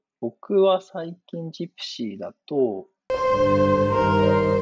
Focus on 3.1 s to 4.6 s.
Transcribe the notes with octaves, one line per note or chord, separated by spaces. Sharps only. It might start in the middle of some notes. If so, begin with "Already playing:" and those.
Already playing: C5
G2 D3
G2 D#3 A#4
C5